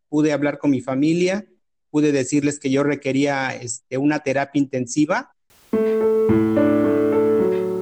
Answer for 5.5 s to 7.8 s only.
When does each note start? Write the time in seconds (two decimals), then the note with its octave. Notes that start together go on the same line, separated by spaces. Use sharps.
5.73 A3
6.01 A4
6.29 A2
6.56 D4
6.84 A3
7.12 A4
7.39 F#3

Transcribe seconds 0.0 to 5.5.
Pude hablar con mi familia, pude decirles que yo requería este, una terapia intensiva